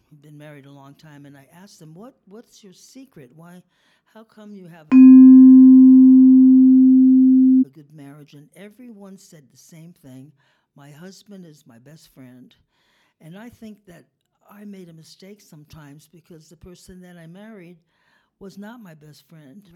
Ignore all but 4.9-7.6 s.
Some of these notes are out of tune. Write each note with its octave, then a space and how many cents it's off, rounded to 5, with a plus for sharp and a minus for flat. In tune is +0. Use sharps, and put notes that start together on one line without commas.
C4 -10